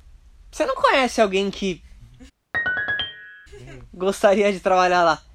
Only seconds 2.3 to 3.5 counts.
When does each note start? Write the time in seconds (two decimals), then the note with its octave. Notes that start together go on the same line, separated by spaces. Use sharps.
2.55 A#6
2.66 F#6
2.77 G#6
2.88 G#6
2.99 G7